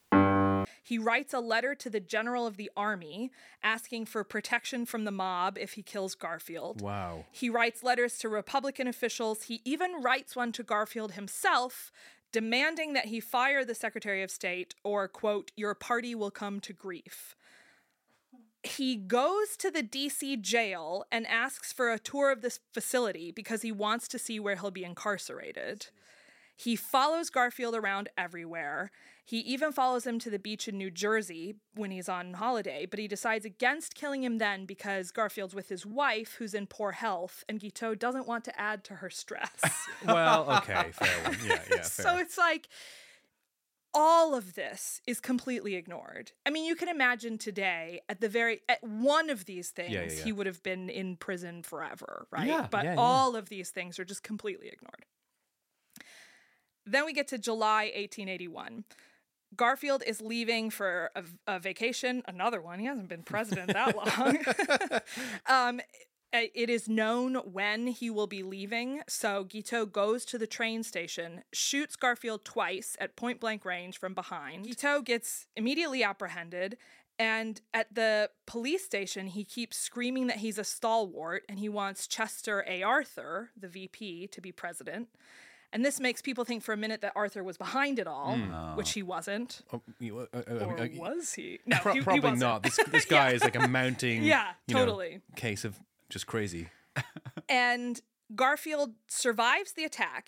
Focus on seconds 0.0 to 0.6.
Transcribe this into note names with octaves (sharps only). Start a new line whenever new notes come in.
G2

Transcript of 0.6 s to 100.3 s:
He writes a letter to the general of the army asking for protection from the mob if he kills Garfield. Wow. He writes letters to Republican officials. He even writes one to Garfield himself demanding that he fire the Secretary of State or, quote, your party will come to grief. He goes to the DC jail and asks for a tour of this facility because he wants to see where he'll be incarcerated. He follows Garfield around everywhere. He even follows him to the beach in New Jersey when he's on holiday, but he decides against killing him then because Garfield's with his wife, who's in poor health, and Guiteau doesn't want to add to her stress. Well, okay, fair one. Yeah, yeah, fair. so it's like all of this is completely ignored. I mean, you can imagine today at the very at one of these things Yeah, yeah, yeah. he would have been in prison forever, right? Yeah, but all of these things are just completely ignored. Then we get to July 1881. Garfield is leaving for a, a vacation, another one. He hasn't been president that long. um, it is known when he will be leaving, so Guiteau goes to the train station, shoots Garfield twice at point blank range from behind. Guiteau gets immediately apprehended, and at the police station, he keeps screaming that he's a stalwart and he wants Chester A. Arthur, the VP, to be president. And this makes people think for a minute that Arthur was behind it all, which he wasn't. Oh, you- uh, uh, Or uh, was he? No, pro- he, he probably wasn't. not. This this guy is like a mounting. Yeah, you know, totally. case of just crazy. And Garfield survives the attack.